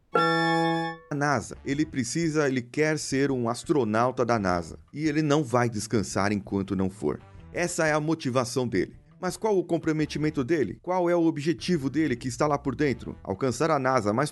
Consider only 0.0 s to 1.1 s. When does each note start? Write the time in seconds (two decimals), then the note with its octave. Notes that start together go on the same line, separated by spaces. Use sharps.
0.15 E3 B4 G#5 C#6 A6